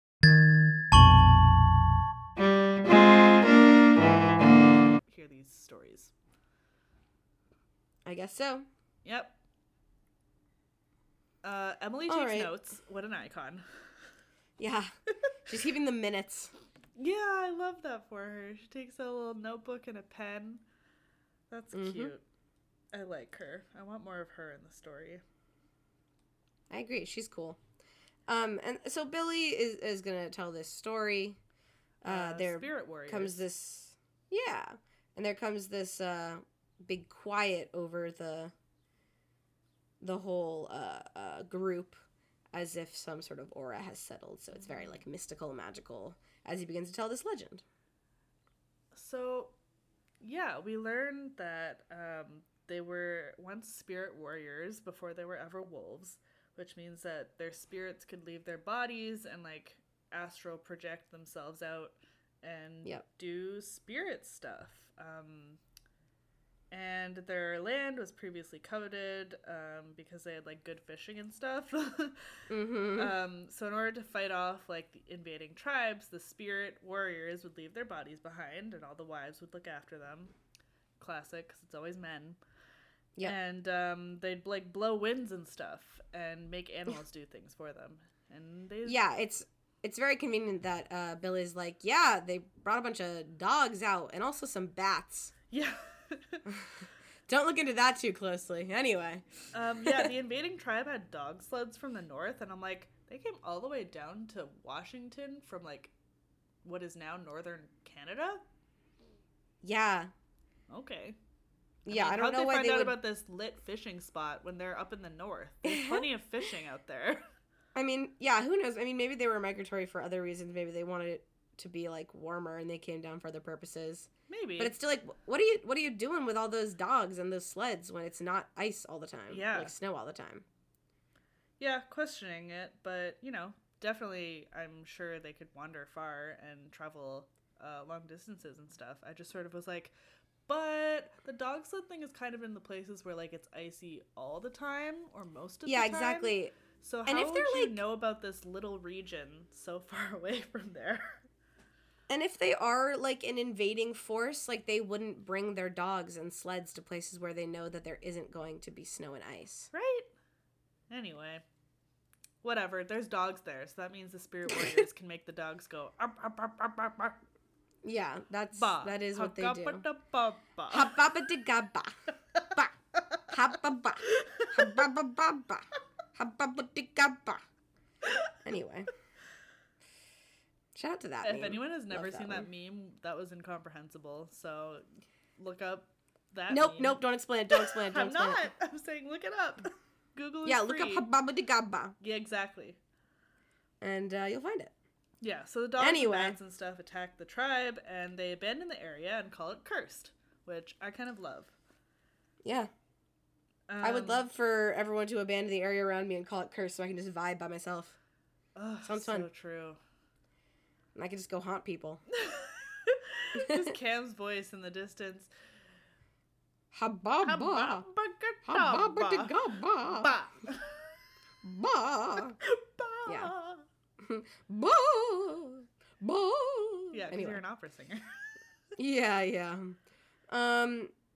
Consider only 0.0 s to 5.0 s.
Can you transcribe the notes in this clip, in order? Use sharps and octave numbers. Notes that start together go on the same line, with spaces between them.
D#3 G#6 A6
A#1 F2 B2 A5 C#6 F#7
G3
G#3 C4 F4
A#3 D4 A#4
G#2 E3
D3 A#3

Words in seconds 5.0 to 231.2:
hear these stories. I guess so. Yep. Uh, Emily takes right. notes. What an icon. Yeah. She's keeping the minutes. Yeah, I love that for her. She takes a little notebook and a pen. That's Mhm. cute. I like her. I want more of her in the story. I agree. She's cool. Um, and so Billy is, is gonna tell this story. Uh, there Spirit Warriors. comes this, yeah, and there comes this uh, big quiet over the the whole uh, uh, group, as if some sort of aura has settled. So it's very like mystical, magical, as he begins to tell this legend. So, yeah, we learned that um, they were once spirit warriors before they were ever wolves, which means that their spirits could leave their bodies and like astral project themselves out and Yep. do spirit stuff. Um, and their land was previously coveted um, because they had like good fishing and stuff. Mm-hmm. Um, so in order to fight off like the invading tribes, the spirit warriors would leave their bodies behind, and all the wives would look after them. Classic, because it's always men. Yep. And um, they'd like blow winds and stuff, and make animals do things for them. And they yeah, it's it's very convenient that uh, Billy's like, yeah, they brought a bunch of dogs out and also some bats. yeah. Don't look into that too closely. Anyway, um, yeah, the invading tribe had dog sleds from the north, and I'm like, they came all the way down to Washington from like what is now northern Canada. yeah, Okay. yeah. I, don't know they why find they out would. about this lit fishing spot when they're up in the north. There's plenty of fishing out there. I mean, yeah, who knows? I mean, maybe they were migratory for other reasons. Maybe they wanted to be like warmer and they came down for other purposes. Maybe. But it's still like, what are you what are you doing with all those dogs and those sleds when it's not ice all the time? Yeah. like snow all the time. yeah, questioning it, but you know, definitely, I'm sure they could wander far and travel uh, long distances and stuff. I just sort of was like, but the dog sled thing is kind of in the places where like it's icy all the time or most of Yeah, the time. exactly. So how And if would they're, you like- know about this little region so far away from there? And if they are like an invading force, like they wouldn't bring their dogs and sleds to places where they know that there isn't going to be snow and ice. Right? Anyway. Whatever. There's dogs there, so that means the spirit warriors can make the dogs go Yeah, that's ba. that is what they do. Hababa-digga-ba. Ba. Hababa. Hababa-ba-ba. Hababa-digga-ba. Anyway. Shout out to that If meme. anyone has never Love seen that that meme, that was incomprehensible. So look up that. Nope, meme. nope, don't explain it, don't explain it, don't I'm explain not. it. I'm saying look it up. Google Yeah, look up free. Hababa-digga-ba. Yeah, exactly. And uh, you'll find it. Yeah, so the dogs Anyway. and bats and stuff attack the tribe, and they abandon the area and call it cursed, which I kind of love. Yeah. I would Um, love for everyone to abandon the area around me and call it cursed, so I can just vibe by myself. ugh, sounds so fun. true. And I can just go haunt people. Just Cam's voice in the distance. Hababa. Hababa-digga-ba. Ba. Ba. Ba. Yeah. Ba. Ba. Yeah, because Anyway. you're an opera singer. Yeah, yeah. Um